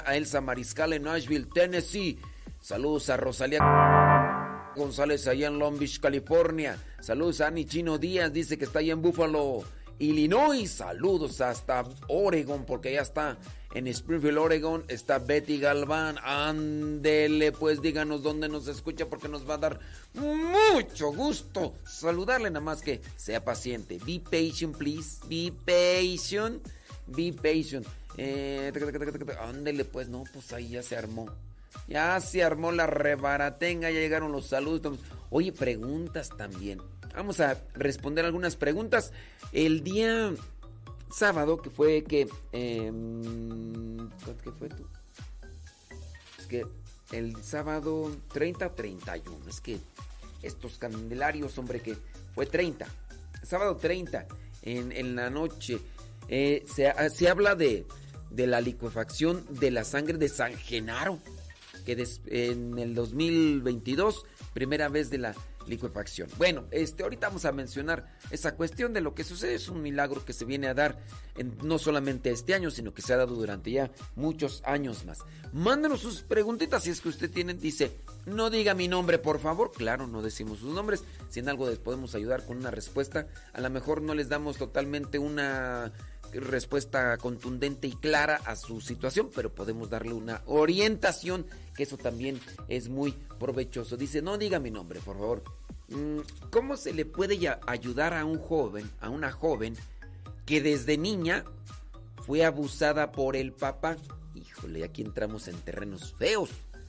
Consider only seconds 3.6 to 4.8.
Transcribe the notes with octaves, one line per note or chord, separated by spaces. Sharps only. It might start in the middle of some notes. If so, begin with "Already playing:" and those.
Already playing: F2 D3 G3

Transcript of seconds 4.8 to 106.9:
González allá en Long Beach, California. Saludos a Ani Chino Díaz, dice que está allá en Buffalo. Illinois. Saludos hasta Oregon, porque ya está en Springfield, Oregon. Está Betty Galván. Ándele, pues díganos dónde nos escucha, porque nos va a dar mucho gusto saludarle, nada más que sea paciente. Be patient, please. Be patient. Be patient. Eh, ándele, pues no, pues ahí ya se armó. Ya se armó la rebaratenga, ya llegaron los saludos. Oye, preguntas también. Vamos a responder algunas preguntas. El día sábado, que fue que... Eh, ¿Qué fue tú? Es que el sábado 30 31. Es que estos candelarios, hombre, que fue 30. sábado 30, en, en la noche, eh, se, se, habla de, de la licuefacción de la sangre de San Genaro que en el 2022, primera vez de la liquefacción. Bueno, este, ahorita vamos a mencionar esa cuestión de lo que sucede. Es un milagro que se viene a dar no solamente este año, sino que se ha dado durante ya muchos años más. Mándenos sus preguntitas si es que usted tiene. Dice, no diga mi nombre, por favor. Claro, no decimos sus nombres. Si en algo les podemos ayudar con una respuesta, a lo mejor no les damos totalmente una respuesta contundente y clara a su situación, pero podemos darle una orientación, que eso también es muy provechoso. Dice, no diga mi nombre, por favor. Mm, ¿Cómo se le puede ayudar a un joven, a una joven, que desde niña fue abusada por el papá? Híjole, aquí entramos en terrenos feos,